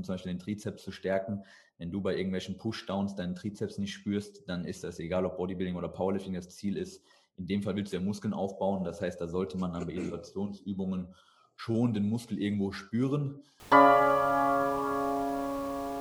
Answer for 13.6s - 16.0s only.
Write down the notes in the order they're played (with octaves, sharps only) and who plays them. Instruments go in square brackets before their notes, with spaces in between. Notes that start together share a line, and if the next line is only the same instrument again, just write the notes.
[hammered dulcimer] C#3 C#4 D5 B5